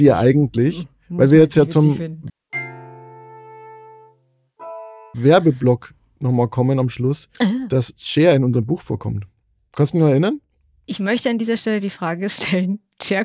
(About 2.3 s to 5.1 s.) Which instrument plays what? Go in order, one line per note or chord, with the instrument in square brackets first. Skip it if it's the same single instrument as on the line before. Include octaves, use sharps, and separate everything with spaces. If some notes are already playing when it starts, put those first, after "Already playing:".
[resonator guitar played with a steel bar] C3 F4 F#4 [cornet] A4 [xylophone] C7
[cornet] A4 [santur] B4 E5 F#5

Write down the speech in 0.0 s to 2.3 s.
ihr eigentlich, muss weil wir jetzt ja zum finden.